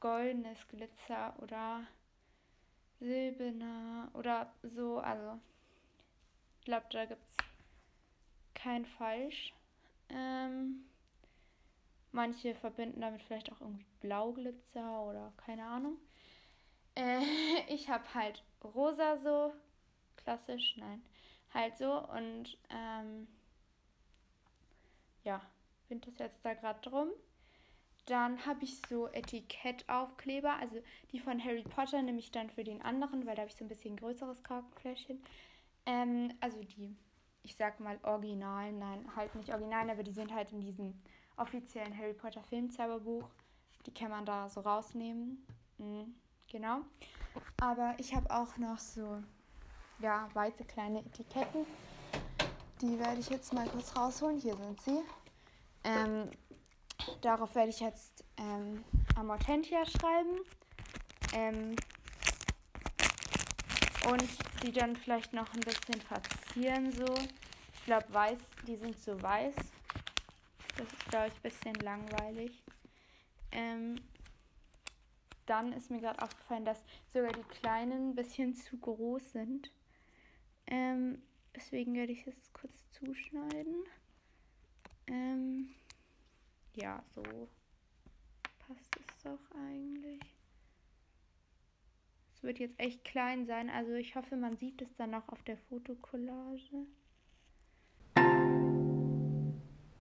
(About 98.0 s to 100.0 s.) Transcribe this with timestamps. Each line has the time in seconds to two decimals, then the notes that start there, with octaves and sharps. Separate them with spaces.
98.16 D2 C3 F4 A5 A#5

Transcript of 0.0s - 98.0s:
goldenes Glitzer oder silberner oder so, also ich glaube, da gibt es kein Falsch. Ähm, manche verbinden damit vielleicht auch irgendwie Blauglitzer oder keine Ahnung. Äh, ich habe halt rosa so, klassisch, nein halt so und ähm, ja, bin das jetzt da gerade drum. Dann habe ich so Etikettaufkleber, also die von Harry Potter nehme ich dann für den anderen, weil da habe ich so ein bisschen größeres Korkenfläschchen. Ähm, also die, ich sag mal originalen, nein, halt nicht originalen, aber die sind halt in diesem offiziellen Harry Potter Filmzauberbuch. Die kann man da so rausnehmen. Mhm, genau. Aber ich habe auch noch so ja, weiße kleine Etiketten. Die werde ich jetzt mal kurz rausholen. Hier sind sie. Ähm, darauf werde ich jetzt ähm, Amortentia schreiben. Ähm, und die dann vielleicht noch ein bisschen verzieren so. Ich glaube weiß, die sind so weiß. Das ist glaube ich ein bisschen langweilig. Ähm, dann ist mir gerade aufgefallen, dass sogar die kleinen ein bisschen zu groß sind. Ähm, deswegen werde ich es kurz zuschneiden. Ähm, ja, so passt es doch eigentlich. Es wird jetzt echt klein sein, also ich hoffe, man sieht es dann auch auf der Fotokollage.